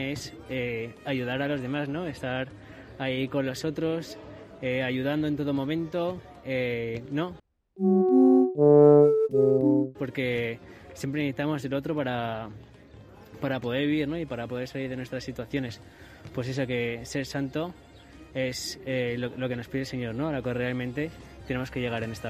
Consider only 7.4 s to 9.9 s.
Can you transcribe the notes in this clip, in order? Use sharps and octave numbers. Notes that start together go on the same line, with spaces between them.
G3 F#4
C4
D3 A4
C3 G#4
D4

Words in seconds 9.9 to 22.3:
Porque siempre necesitamos el otro para, para poder vivir, ¿no? Y para poder salir de nuestras situaciones. Pues eso, que ser santo es lo, lo, que nos pide el Señor, ¿no? A lo que realmente tenemos que llegar en esta